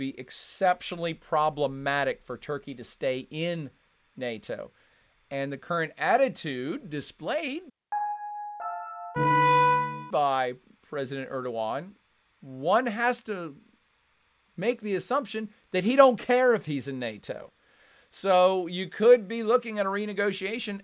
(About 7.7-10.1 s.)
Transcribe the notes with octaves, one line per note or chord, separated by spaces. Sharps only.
G#5
F5 A5 E6
D3 A3 D#4 B4